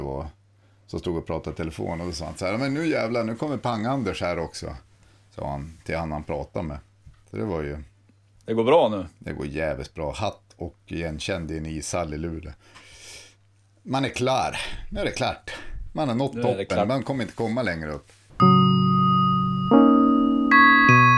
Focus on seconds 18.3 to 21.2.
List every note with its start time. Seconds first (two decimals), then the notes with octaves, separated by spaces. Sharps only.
18.40 A2 C#3 F#3 D#6
19.71 A#3 C#4 D#4
20.51 C#6 G#6 B6
20.89 B2 D#7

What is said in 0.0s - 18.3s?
var. Som stod och pratade i telefon och då sa han så här, men nu jävlar, nu kommer Pang-Anders här också. Sa han till han han pratade med. Så det var ju, Det går bra nu. det går jävligt bra. Hatt och igenkänd i en ishall i Luleå. Man är klar, nu är det klart. Man har nått Nu toppen, man kommer inte komma längre upp.